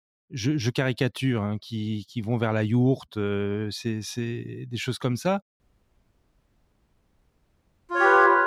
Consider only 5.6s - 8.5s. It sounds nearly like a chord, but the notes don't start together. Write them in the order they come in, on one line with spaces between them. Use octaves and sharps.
F4 C#5 G4 B4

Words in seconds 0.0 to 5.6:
je, caricature, hein, qui, vont vers la yourte, euh, c'est des choses comme ça,